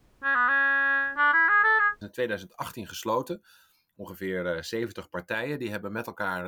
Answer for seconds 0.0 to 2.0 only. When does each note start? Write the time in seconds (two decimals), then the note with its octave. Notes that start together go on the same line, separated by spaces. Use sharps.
0.23 C#4
0.35 B3
0.48 C#4
1.17 D4
1.33 E4
1.49 G#4
1.64 A4
1.79 G#4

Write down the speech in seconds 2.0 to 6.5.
in 2018 gesloten. Ongeveer uh, eh, 70 partijen die hebben met elkaar